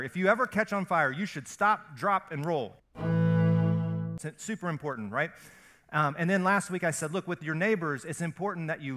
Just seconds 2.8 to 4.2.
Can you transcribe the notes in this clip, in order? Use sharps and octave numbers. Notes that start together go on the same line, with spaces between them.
A2 E3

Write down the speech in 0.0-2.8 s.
If you ever catch on fire, you should stop, drop, and roll.